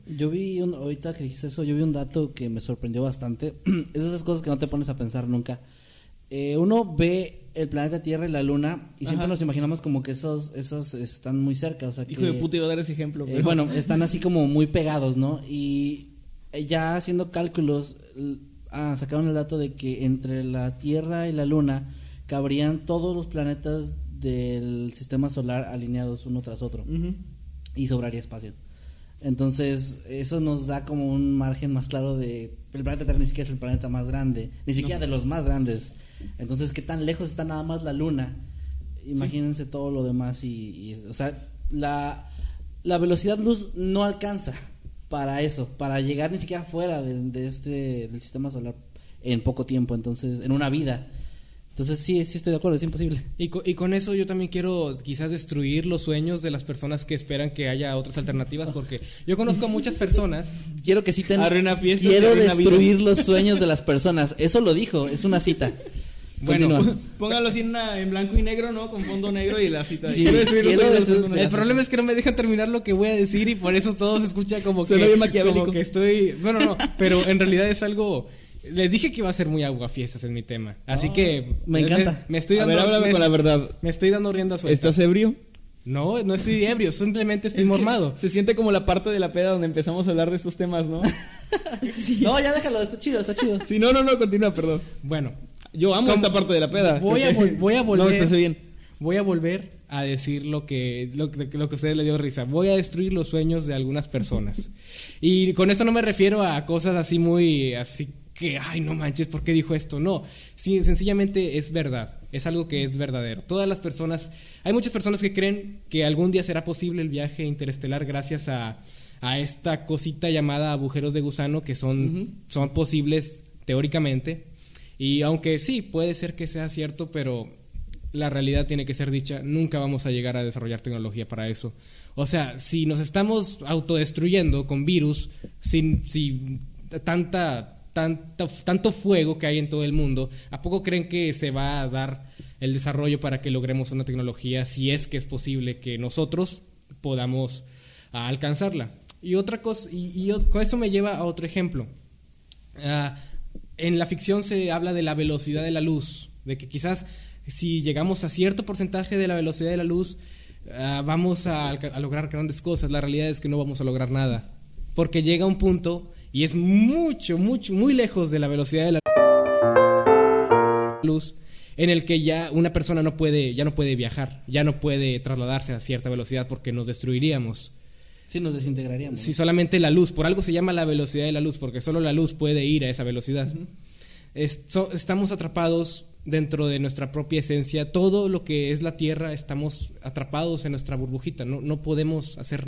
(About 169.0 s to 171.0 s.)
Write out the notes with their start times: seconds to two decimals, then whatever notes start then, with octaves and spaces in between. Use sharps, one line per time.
169.06 D#5
169.16 C2 D5
169.46 D5
169.62 A#2
169.76 C5
170.06 C2 A4
170.50 A#2 A#4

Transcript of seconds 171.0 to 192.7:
luz, en el que ya una persona no puede, ya no puede viajar, ya no puede trasladarse a cierta velocidad porque nos destruiríamos. Sí, nos desintegraríamos. Si solamente la luz, por algo se llama la velocidad de la luz, porque solo la luz puede ir a esa velocidad. Estamos atrapados dentro de nuestra propia esencia. Todo lo que es la Tierra, estamos atrapados en nuestra burbujita, no, no podemos hacer